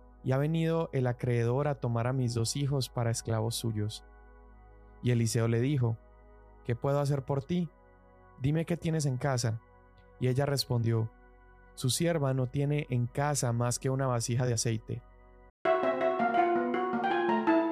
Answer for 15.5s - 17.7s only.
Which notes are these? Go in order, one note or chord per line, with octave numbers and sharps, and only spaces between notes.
F#4 E5
C4 E5
F#4 E5
A#3 F5
F5
F4 F#5
B3
F#4
A#3
G5
F4 G#5
A3 A#5
E4 A5